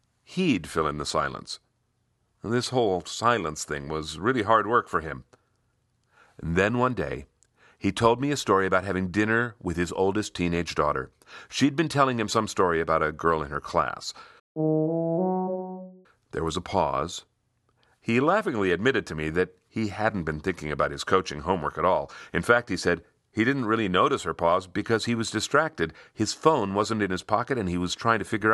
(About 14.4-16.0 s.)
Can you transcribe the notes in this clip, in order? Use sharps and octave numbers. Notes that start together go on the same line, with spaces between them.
D#3
E3
F#3
F#3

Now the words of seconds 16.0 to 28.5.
There was a pause. He laughingly admitted to me that he hadn't been thinking about his coaching homework at all. In fact, he said, he didn't really notice her pause because he was distracted. His phone wasn't in his pocket and he was trying to figure